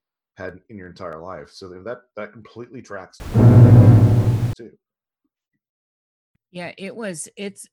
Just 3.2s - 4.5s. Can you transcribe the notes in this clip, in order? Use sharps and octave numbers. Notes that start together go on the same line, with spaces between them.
A#1 G#2 B2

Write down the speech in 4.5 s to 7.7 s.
too Yeah, it was it's